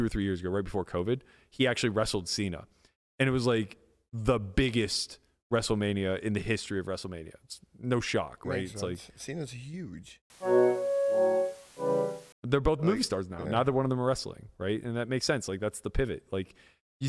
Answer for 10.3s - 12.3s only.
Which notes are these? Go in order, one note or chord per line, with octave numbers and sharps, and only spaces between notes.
B2 F#3 C#5
C#5
A2 F#3
C#3 E3 G3 B4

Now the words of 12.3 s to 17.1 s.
They're both movie stars now. yeah. Neither one of them are wrestling, right? And that makes sense. Like that's the pivot. Like you